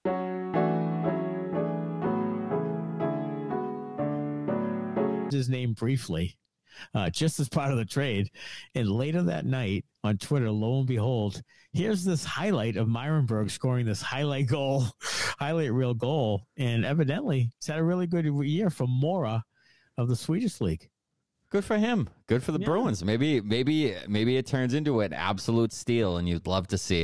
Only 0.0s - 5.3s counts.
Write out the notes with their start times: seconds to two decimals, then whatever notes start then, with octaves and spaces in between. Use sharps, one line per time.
0.05 F#3 C#4 F#4
0.54 E3 A3 D4 F#4
1.03 F#3 C#4 E4 G#4
1.53 E3 A3 D4 G#4
2.02 A2 F#3 B3 F#4
2.50 C#3 E3 A3 E4 G#4
3.00 D3 A3 E4 G#4
3.49 G#3 B3 F#4
3.98 D3 A3 D4
4.48 A2 F#3 B3 D4
4.96 C#3 F#3 A3 C#4 G#4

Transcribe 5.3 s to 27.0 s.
his name briefly, uh, just as part of the trade. And later that night on Twitter, lo and behold, here's this highlight of Myrenberg scoring this highlight goal, highlight reel goal. And evidently, he's had a really good year for Mora of the Swedish league. Good for him. Good for the Yeah. Bruins. Maybe, maybe, maybe it turns into an absolute steal, and you'd love to see